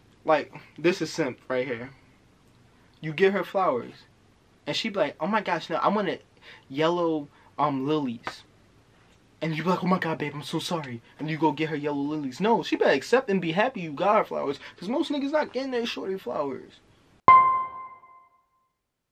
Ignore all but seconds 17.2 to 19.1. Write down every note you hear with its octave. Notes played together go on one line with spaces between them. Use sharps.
C6